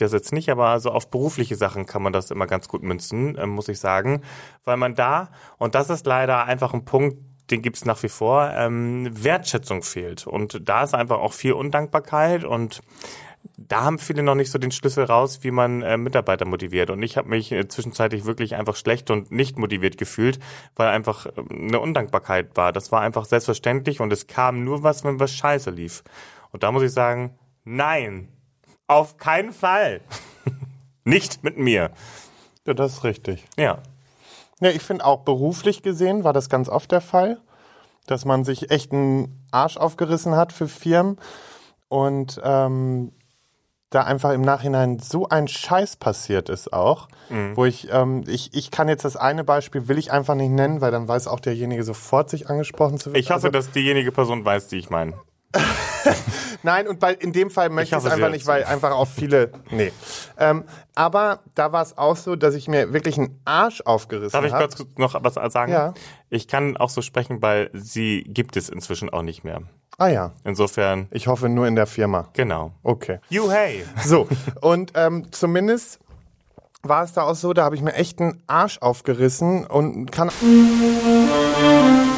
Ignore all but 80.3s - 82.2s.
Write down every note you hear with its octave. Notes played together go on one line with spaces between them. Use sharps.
A#3
A#3
A#3
D3 D4
D3 D4
C4